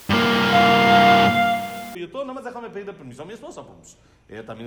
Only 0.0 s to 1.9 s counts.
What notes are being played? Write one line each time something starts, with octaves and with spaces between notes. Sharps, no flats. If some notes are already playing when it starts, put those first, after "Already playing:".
G2 A#3
F5